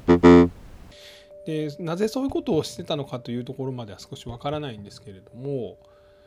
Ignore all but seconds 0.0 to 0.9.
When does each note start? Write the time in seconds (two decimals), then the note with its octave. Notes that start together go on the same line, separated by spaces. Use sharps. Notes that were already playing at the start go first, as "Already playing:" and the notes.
0.09 F2
0.23 F2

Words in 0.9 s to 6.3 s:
でなぜそういうことをしてたのかというところまでは少しわからないんですけれども